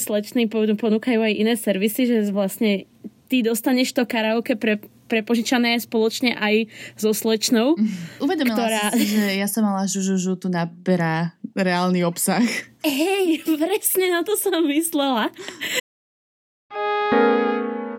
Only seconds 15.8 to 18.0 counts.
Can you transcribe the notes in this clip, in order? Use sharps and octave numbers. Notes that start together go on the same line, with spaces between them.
G#4 D#5
A3 B3 C#4 A#4 F6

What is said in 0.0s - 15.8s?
slečny ponúkajú aj iné servisy, že vlastne ty dostaneš to karaoke pre prepožičané spoločne aj so slečnou. Uvedomila ktorá... si, že ja som mala žužužu tu naberá reálny obsah. Hej, presne na to som myslela.